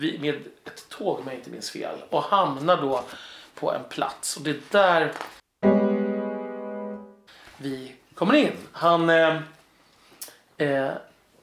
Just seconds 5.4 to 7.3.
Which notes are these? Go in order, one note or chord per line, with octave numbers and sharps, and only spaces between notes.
G3 G#3 B3 G4 C#5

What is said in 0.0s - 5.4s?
med ett tåg om jag inte minns fel. Och hamnar då på en plats. Och det är där